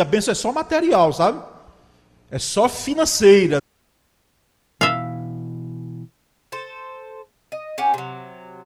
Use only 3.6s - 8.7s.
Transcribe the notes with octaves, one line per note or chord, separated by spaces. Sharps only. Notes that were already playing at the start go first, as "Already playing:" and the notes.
B2 E3 E5 F5
A4 C5
D#5
C#4 G4 F#5 G#5
C3 F#3